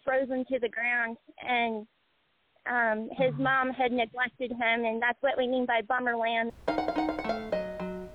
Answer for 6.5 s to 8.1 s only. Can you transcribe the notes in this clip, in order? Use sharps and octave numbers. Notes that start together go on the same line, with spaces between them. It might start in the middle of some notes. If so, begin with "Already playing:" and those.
D#4 F5
F#5
F5
D#4 F#5
F5
F#5
A3 F5
F#3 D#5
F#3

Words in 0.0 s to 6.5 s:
frozen to the ground, and um, his mm-hmm. mom had neglected him, and that's what we mean by bummer lamb.